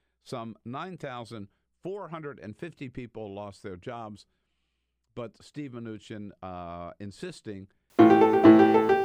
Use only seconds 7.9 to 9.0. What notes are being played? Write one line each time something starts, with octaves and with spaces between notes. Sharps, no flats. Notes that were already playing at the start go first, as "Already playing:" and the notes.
A2 E3 F4
G4
A4
G4
A2 E3 E4
G4
A4
G4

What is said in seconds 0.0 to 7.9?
Some 9,450 people lost their jobs, but Steve Mnuchin uh, insisting